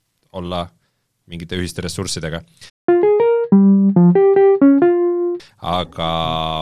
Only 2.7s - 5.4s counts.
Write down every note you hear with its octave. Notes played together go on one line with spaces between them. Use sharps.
F4
G#4
A#4
G3
F3
G4
G4
C#4
F4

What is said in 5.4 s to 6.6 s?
aga